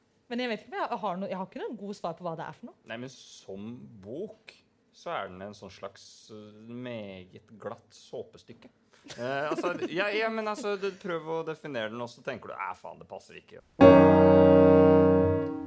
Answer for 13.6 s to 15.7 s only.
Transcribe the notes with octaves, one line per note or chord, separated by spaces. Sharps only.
F#2 D#3 C#4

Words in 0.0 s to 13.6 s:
Men jeg vet ikke om jeg har noe, jeg har ikke noen god svar på hva det er for noe. Nei, men som bok så er den en sånn slags uh, meget glatt såpestykke. Eh, altså, ja, ja, men altså, du prøver å definere den, og så tenker du æ, faen, det passer ikke.